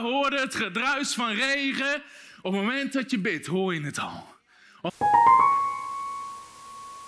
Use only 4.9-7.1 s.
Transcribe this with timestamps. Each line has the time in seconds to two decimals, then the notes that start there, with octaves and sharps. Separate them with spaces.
5.01 G#5
5.14 A#5
5.27 C6
5.39 C#6